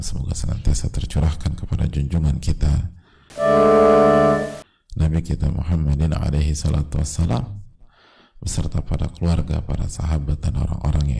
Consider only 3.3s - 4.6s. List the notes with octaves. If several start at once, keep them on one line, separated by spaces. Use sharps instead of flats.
D2 D3 G#3 D5 E5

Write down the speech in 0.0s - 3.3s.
semoga senantiasa tercurahkan kepada junjungan kita